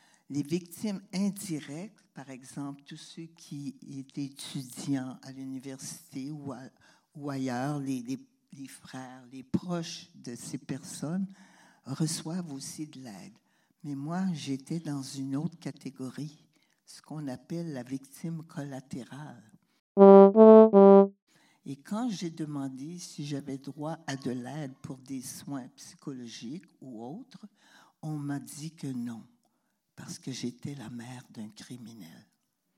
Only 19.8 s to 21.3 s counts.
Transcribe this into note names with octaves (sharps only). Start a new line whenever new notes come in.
G3
A3
G3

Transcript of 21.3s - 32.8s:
Et quand j'ai demandé si j'avais droit à de l'aide pour des soins psychologiques ou autres, on m'a dit que non, parce que j'étais la mère d'un criminel.